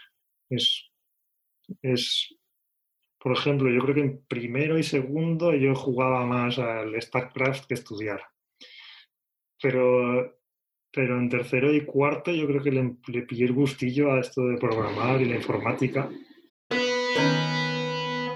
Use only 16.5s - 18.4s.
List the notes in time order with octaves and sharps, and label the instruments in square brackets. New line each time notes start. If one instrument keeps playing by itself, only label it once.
[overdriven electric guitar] B3 [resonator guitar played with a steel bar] B4
[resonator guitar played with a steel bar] D#3 C#4 B4